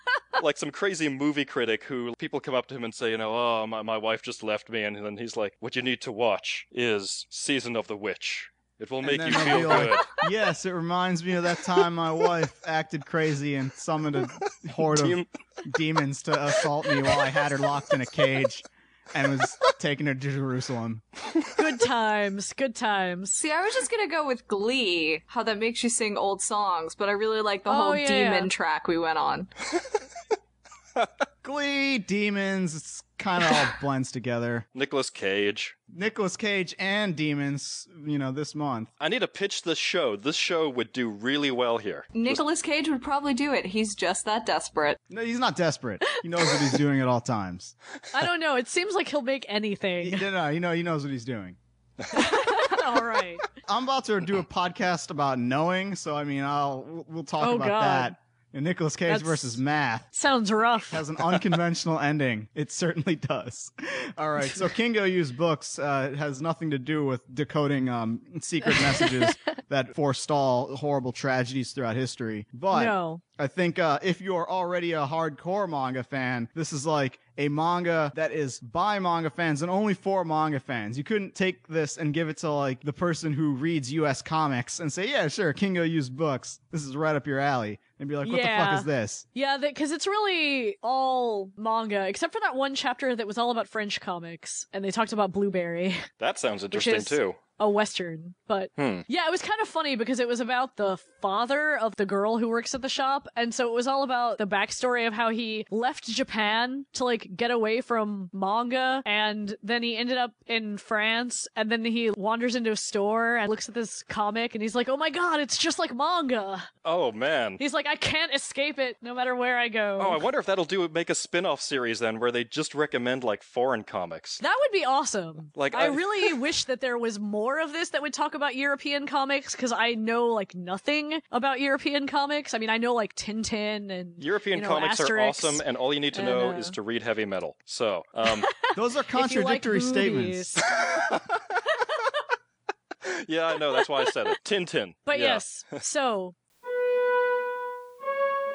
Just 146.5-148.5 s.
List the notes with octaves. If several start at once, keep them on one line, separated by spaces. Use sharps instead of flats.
B4
C#5